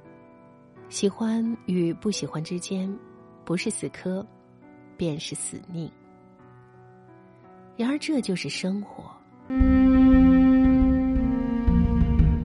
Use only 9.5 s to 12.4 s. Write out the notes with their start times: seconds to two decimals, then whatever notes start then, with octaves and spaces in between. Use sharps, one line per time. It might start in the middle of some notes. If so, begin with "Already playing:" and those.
Already playing: C4
9.60 G3
9.95 G#3
10.13 F3
10.64 G#3
10.81 G3
11.15 G#3 A#3
11.67 F3
11.84 C#3
12.01 C#3
12.19 D#3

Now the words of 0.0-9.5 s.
喜欢与不喜欢之间，不是死磕，便是死命。然而，这就是生活。